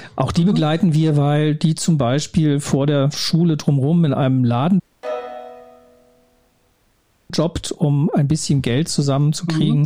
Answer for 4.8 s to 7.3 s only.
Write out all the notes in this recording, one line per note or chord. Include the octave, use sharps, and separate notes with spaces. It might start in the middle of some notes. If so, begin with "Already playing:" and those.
B3 D#5 E5